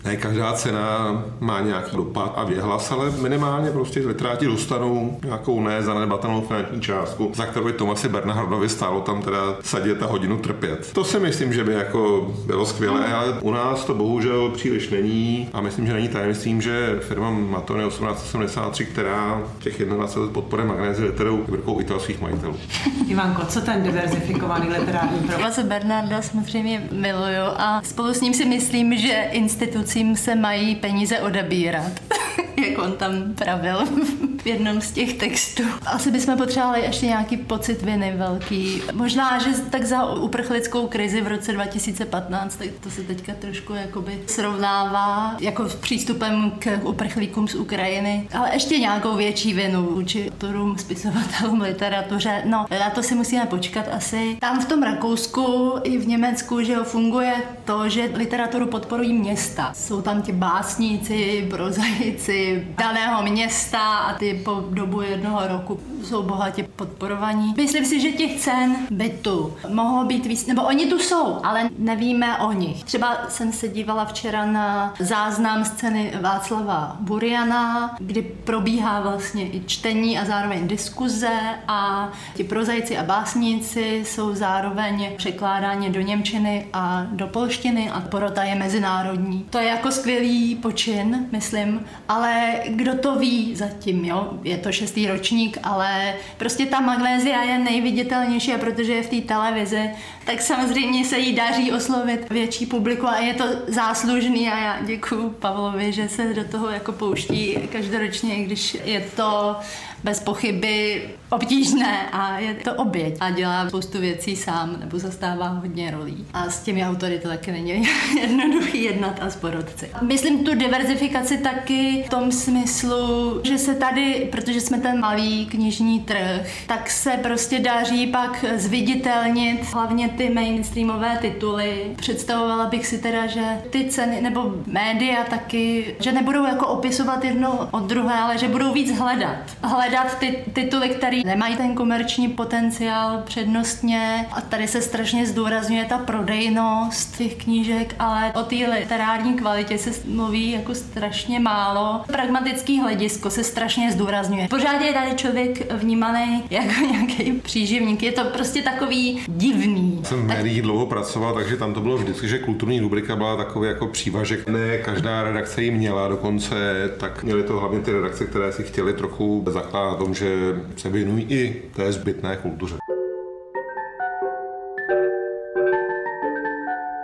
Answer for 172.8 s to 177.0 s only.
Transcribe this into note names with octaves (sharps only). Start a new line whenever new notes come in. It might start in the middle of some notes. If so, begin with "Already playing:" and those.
Already playing: A5 A6
F#4 A4 C5
G4 C5 A#5 A#6
G6
A5 A6
F#5 F#6
G4 C5
A6
F#4 A#4 D5 G5 G6
F#4 A#4 D5 G5 G6
G6
A5 A6
A5 A6
A#5 A#6
D4 A4 C5 A5 A6
G6
A5 A6
G6
F#5 F#6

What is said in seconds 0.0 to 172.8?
Ne každá cena má nějaký dopad a věhlas, ale minimálně prostě literáti dostanou nějakou nezanedbatelnou finanční částku, za kterou by Tomasi Bernhardovi stálo tam teda sadit a hodinu trpět. To si myslím, že by jako bylo skvělé, ale u nás to bohužel příliš není a myslím, že není tajemstvím, že firma Matone 1873, která těch 21 let podporuje magnézy literou, je rukou italských majitelů. Ivanko, co ten diverzifikovaný literární provoz? Tomase Bernarda samozřejmě miluju a spolu s ním si myslím, že institucím se mají peníze odebírat. jak on tam pravil v jednom z těch textů. Asi bychom potřebovali ještě nějaký pocit viny velký. Možná, že tak za uprchlickou krizi v roce 2015, tak to se teďka trošku jakoby srovnává jako s přístupem k uprchlíkům z Ukrajiny, ale ještě nějakou větší vinu vůči autorům, spisovatelům, literatuře. No, na to si musíme počkat asi. Tam v tom Rakousku i v Německu, že jo, funguje to, že literaturu podporují města. Jsou tam ti básníci, prozaici daného města a ty po dobu jednoho roku jsou bohatě podporovaní. Myslím si, že těch cen bytu mohlo být víc, nebo oni tu jsou, ale nevíme o nich. Třeba jsem se dívala včera na záznam scény Václava Buriana, kdy probíhá vlastně i čtení a zároveň diskuze a ti prozajci a básníci jsou zároveň překládáni do Němčiny a do polštiny a porota je mezinárodní. To je jako skvělý počin, myslím, ale kdo to ví zatím, jo? Je to šestý ročník, ale prostě ta magnézia je nejviditelnější a protože je v té televizi, tak samozřejmě se jí daří oslovit větší publiku a je to záslužný a já děkuji Pavlovi, že se do toho jako pouští každoročně, když je to bez pochyby obtížné a je to oběť a dělá spoustu věcí sám nebo zastává hodně rolí. A s těmi autory to taky není jednoduchý jednat a s porodci. Myslím tu diverzifikaci taky v tom smyslu, že se tady, protože jsme ten malý knižní trh, tak se prostě daří pak zviditelnit hlavně ty mainstreamové tituly. Představovala bych si teda, že ty ceny nebo média taky, že nebudou jako opisovat jedno od druhé, ale že budou víc hledat. Hledat ty tituly, které nemají ten komerční potenciál přednostně a tady se strašně zdůrazňuje ta prodejnost těch knížek, ale o té literární kvalitě se mluví jako strašně málo. Pragmatický hledisko se strašně zdůrazňuje. Pořád je tady člověk vnímaný jako nějaký příživník. Je to prostě takový divný. Jsem v médiích dlouho pracoval, takže tam to bylo vždycky, že kulturní rubrika byla takový jako přívažek. Ne každá redakce ji měla dokonce, tak měly to hlavně ty redakce, které si chtěli trochu zakládat tom, že se věnují i té zbytné kultuře.